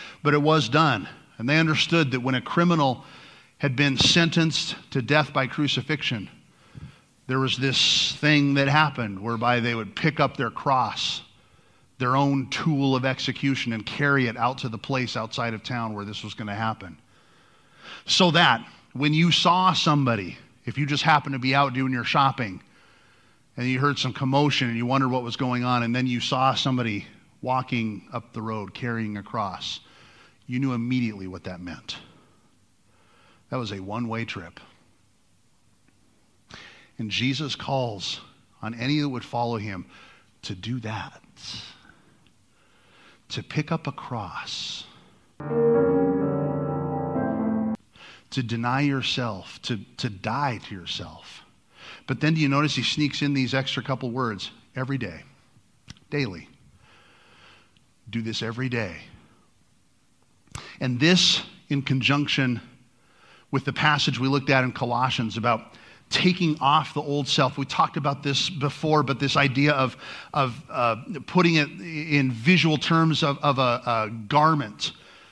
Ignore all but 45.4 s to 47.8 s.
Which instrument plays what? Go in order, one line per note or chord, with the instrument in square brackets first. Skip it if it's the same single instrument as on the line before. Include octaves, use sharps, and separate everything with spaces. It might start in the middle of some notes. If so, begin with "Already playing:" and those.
Already playing: [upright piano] D#2 D3
A#3
F2 C#4 C#5
G3
D3
F2
F2
F2
A2 C4 C5
A3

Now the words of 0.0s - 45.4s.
but it was done. And they understood that when a criminal had been sentenced to death by crucifixion, there was this thing that happened whereby they would pick up their cross, their own tool of execution, and carry it out to the place outside of town where this was going to happen. So that when you saw somebody, if you just happened to be out doing your shopping and you heard some commotion and you wondered what was going on, and then you saw somebody walking up the road carrying a cross, you knew immediately what that meant. That was a one way trip. And Jesus calls on any that would follow him to do that, to pick up a cross,